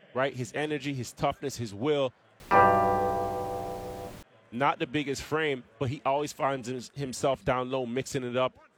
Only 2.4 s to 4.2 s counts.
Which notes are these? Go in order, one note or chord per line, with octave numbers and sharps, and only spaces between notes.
B1 G2 G3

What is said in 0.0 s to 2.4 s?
right? His energy, his toughness, his will.